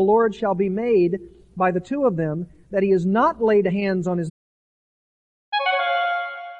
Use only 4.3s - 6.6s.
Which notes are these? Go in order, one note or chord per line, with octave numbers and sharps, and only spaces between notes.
G#5
C#5
F#5
C#5
F5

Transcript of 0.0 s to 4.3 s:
Lord shall be made by the two of them that he has not laid hands on his